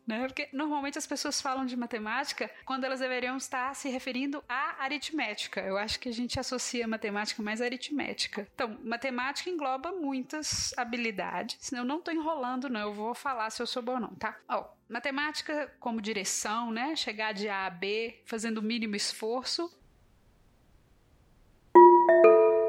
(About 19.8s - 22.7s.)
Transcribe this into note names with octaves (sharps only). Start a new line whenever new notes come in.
F4
E5
A4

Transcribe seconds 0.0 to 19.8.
Né? Porque normalmente as pessoas falam de matemática quando elas deveriam estar se referindo à aritmética. Eu acho que a gente associa matemática mais à aritmética. Então, matemática engloba muitas habilidades. Eu não estou enrolando, não. Eu vou falar se eu sou boa ou não, tá? Ó, matemática como direção, né? Chegar de A a B fazendo o mínimo esforço.